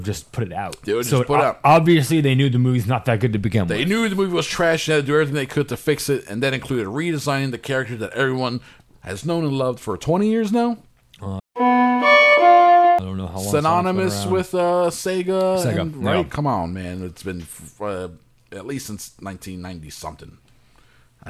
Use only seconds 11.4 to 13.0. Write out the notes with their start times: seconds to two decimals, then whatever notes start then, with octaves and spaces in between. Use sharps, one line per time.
11.58 B3
12.03 D5 C#6
12.40 F4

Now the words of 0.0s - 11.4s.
just put it out. They would've so just put it out. Obviously, they knew the movie's not that good to begin with. They with. knew the movie was trash. And had to do everything they could to fix it, and that included redesigning the character that everyone has known and loved for twenty years now. Oh,